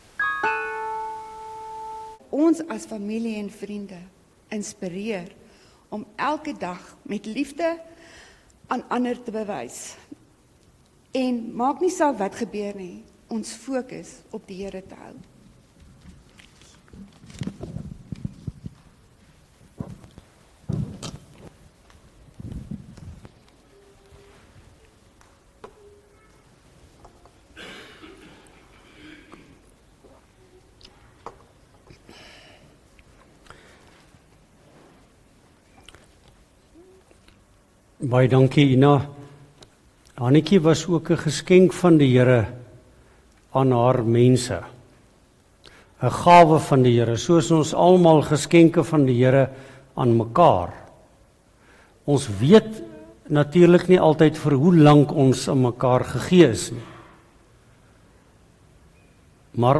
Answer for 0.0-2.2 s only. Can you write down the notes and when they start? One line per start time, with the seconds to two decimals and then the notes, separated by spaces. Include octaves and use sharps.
0.19 C#6 D#6 G#6
0.43 A4 F#6 D#7 E7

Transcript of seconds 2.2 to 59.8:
ons as familie en vriende inspireer om elke dag met liefde aan ander te bewys. En maak nie saak wat gebeur nie, ons fokus op die Here te hou. Baie dankie Ina. Hannetjie was ook 'n geskenk van die Here aan haar mense. 'n Gawe van die Here, soos ons almal geskenke van die Here aan mekaar. Ons weet natuurlik nie altyd vir hoe lank ons aan mekaar gegee is nie. Maar